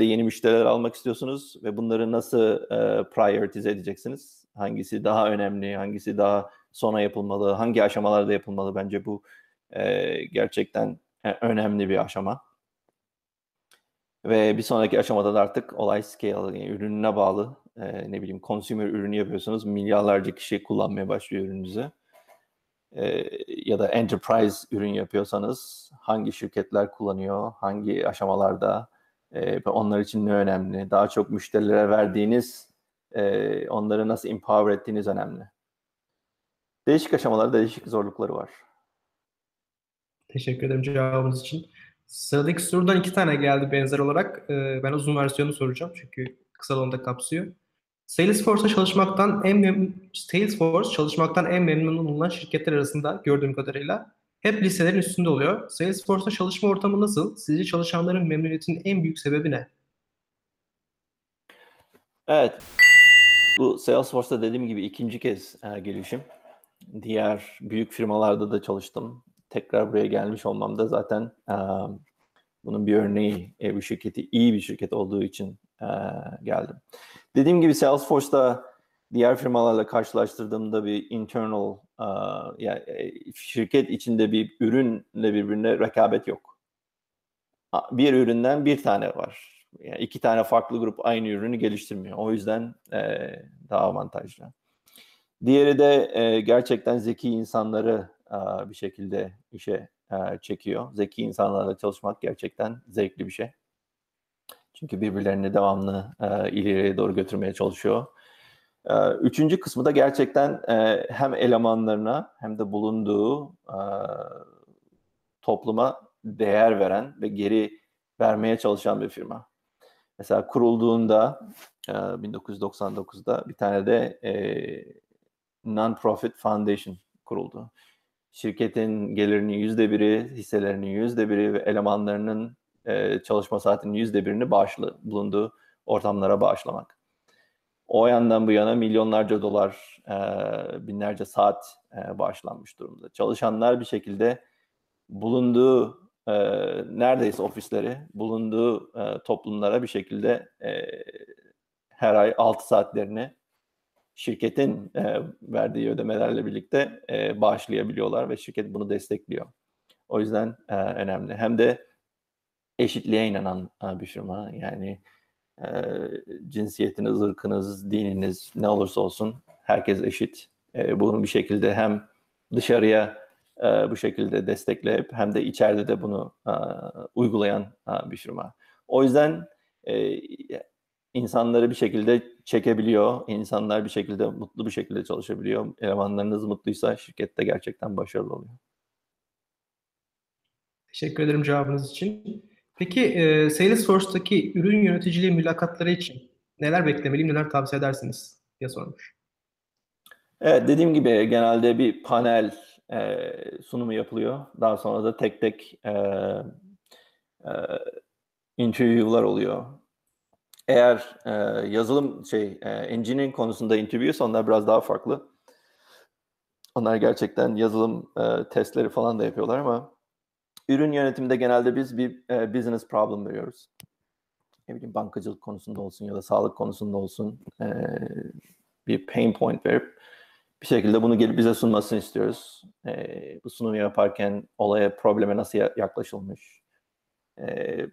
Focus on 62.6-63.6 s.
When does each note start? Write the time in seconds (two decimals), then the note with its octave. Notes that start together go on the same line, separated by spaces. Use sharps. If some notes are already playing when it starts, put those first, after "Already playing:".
62.79 B6 F7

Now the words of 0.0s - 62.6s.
de yeni müşteriler almak istiyorsunuz ve bunları nasıl e, prioritize edeceksiniz? Hangisi daha önemli, hangisi daha sona yapılmalı, hangi aşamalarda yapılmalı? Bence bu e, gerçekten e, önemli bir aşama. Ve bir sonraki aşamada da artık olay scale, yani ürününe bağlı. E, ne bileyim consumer ürünü yapıyorsanız milyarlarca kişi kullanmaya başlıyor ürününüzü. E, ya da enterprise ürün yapıyorsanız hangi şirketler kullanıyor, hangi aşamalarda, e, onlar için ne önemli? Daha çok müşterilere verdiğiniz, e, onları nasıl empower ettiğiniz önemli. Değişik aşamalarda değişik zorlukları var. Teşekkür ederim cevabınız için. Sıradaki sorudan iki tane geldi benzer olarak. Ee, ben uzun versiyonu soracağım çünkü kısa da kapsıyor. Salesforce'da çalışmaktan en Salesforce çalışmaktan en memnun olan şirketler arasında gördüğüm kadarıyla hep listelerin üstünde oluyor. Salesforce'da çalışma ortamı nasıl? Sizce çalışanların memnuniyetinin en büyük sebebi ne? Evet,